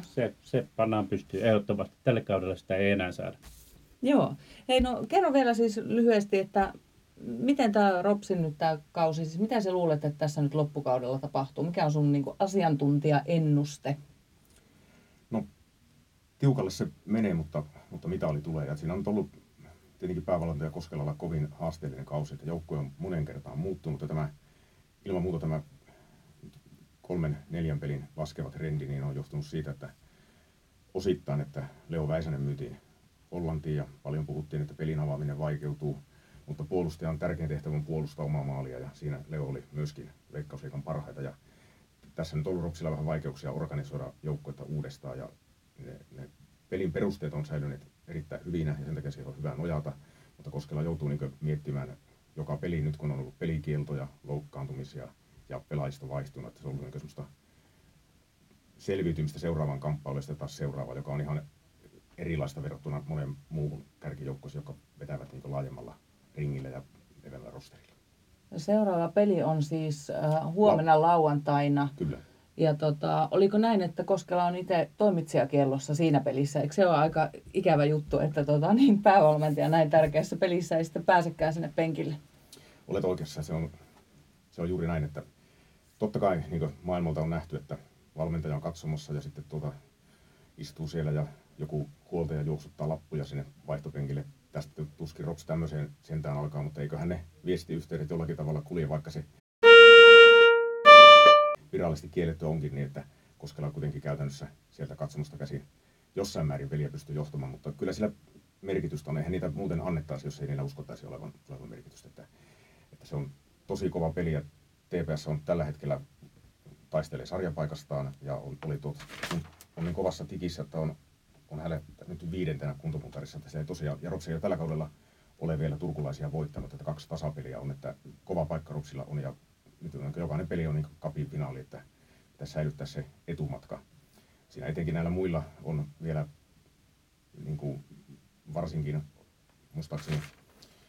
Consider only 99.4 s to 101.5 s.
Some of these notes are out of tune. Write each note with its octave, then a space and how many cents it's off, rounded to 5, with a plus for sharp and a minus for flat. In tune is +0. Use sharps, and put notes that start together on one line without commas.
A#4 -5
D5 +15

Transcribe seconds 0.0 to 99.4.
Se, se pannaan pystyy ehdottomasti. Tälle kaudelle sitä ei enää saada. Joo. Hei, no kerro vielä siis lyhyesti, että miten tämä Ropsin nyt tämä kausi, siis mitä sä luulet, että tässä nyt loppukaudella tapahtuu? Mikä on sun niin kuin, asiantuntija-ennuste? No, tiukalle se menee, mutta, mutta mitä oli tulee. Ja siinä on ollut tietenkin päävalmentaja Koskelalla kovin haasteellinen kausi, että joukkue on monen kertaan muuttunut ja tämä, ilman muuta tämä kolmen, neljän pelin laskeva trendi niin on johtunut siitä, että osittain, että Leo Väisänen myytiin Hollantiin ja paljon puhuttiin, että pelin avaaminen vaikeutuu, mutta puolustajan tärkein tehtävä on puolustaa omaa maalia ja siinä Leo oli myöskin veikkausliikan parhaita. Ja tässä nyt on ollut vähän vaikeuksia organisoida joukkuetta uudestaan ja ne, ne pelin perusteet on säilyneet erittäin hyvinä ja sen takia siihen on hyvä nojata, mutta Koskela joutuu niin miettimään joka peli nyt kun on ollut pelikieltoja, loukkaantumisia ja pelaajista vaihtunut, että se on ollut niin selviytymistä seuraavan kamppailuun ja taas seuraava, joka on ihan erilaista verrattuna monen muuhun kärkijoukkoon, joka vetävät niin laajemmalla ringillä ja leveällä rosterilla. Seuraava peli on siis äh, huomenna La- lauantaina. Kyllä. Ja tota, oliko näin, että Koskela on itse toimitsijakiellossa siinä pelissä? Eikö se ole aika ikävä juttu, että tota, niin päävalmentaja näin tärkeässä pelissä ei sitten pääsekään sinne penkille? Olet oikeassa. Se on, se on juuri näin, että totta kai niin maailmalta on nähty, että valmentaja on katsomassa ja sitten tuota, istuu siellä ja joku huoltaja juoksuttaa lappuja sinne vaihtopenkille. Tästä tuskin Rops tämmöiseen sentään alkaa, mutta eiköhän ne viestiyhteydet jollakin tavalla kulje, vaikka se